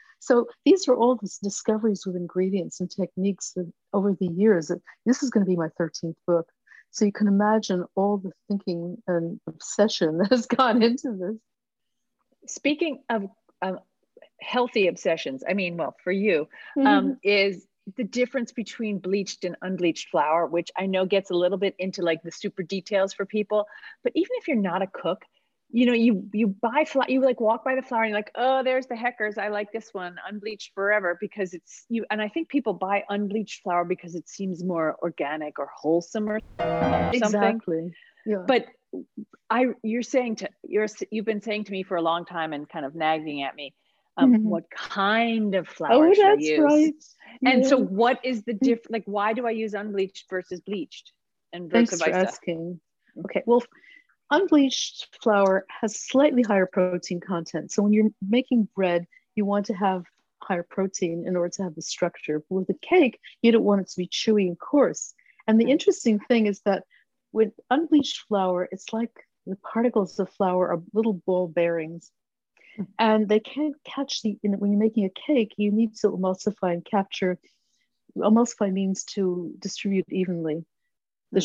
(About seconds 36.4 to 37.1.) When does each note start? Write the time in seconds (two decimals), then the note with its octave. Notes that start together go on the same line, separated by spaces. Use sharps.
36.59 E3 D#5 F5
36.81 F2 G5
36.92 E5 F#5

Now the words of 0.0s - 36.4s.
So these are all these discoveries with ingredients and techniques that over the years. This is going to be my 13th book. So you can imagine all the thinking and obsession that has gone into this. Speaking of um, healthy obsessions, I mean, well, for you, mm-hmm. um, is the difference between bleached and unbleached flour, which I know gets a little bit into like the super details for people. But even if you're not a cook, you know, you you buy flour, you like walk by the flour and you're like, oh, there's the Heckers. I like this one, unbleached forever, because it's you. And I think people buy unbleached flour because it seems more organic or wholesome or